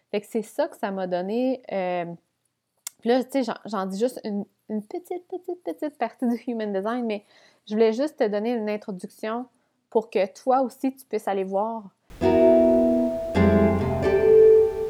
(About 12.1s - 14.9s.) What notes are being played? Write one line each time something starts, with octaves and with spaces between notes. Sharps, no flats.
B3 E4 F#4 A#4
F2 G3 G#3 C4 E4 D5
D#2 C3
G4 A4 D5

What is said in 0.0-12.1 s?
Fait que c'est ça que ça m'a donné. Euh, puis là, tu sais, j'en dis juste une, petite, petite, petite partie du Human Design, mais je voulais juste te donner une introduction pour que toi aussi, tu puisses aller voir,